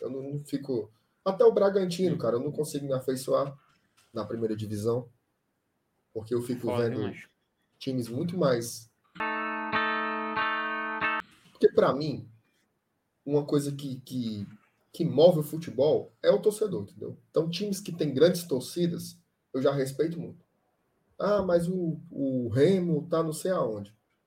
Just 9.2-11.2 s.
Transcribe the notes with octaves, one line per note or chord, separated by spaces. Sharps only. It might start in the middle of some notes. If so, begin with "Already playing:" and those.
Already playing: A3 D#4 A4
A3 D#4 A4
A3 D#4 A4
A3 D#4 A4